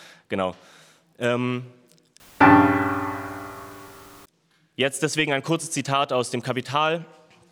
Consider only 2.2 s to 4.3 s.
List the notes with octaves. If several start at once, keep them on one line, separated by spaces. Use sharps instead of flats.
A#1 G2 C#3 G5 A5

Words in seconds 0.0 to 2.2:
Genau. Ähm,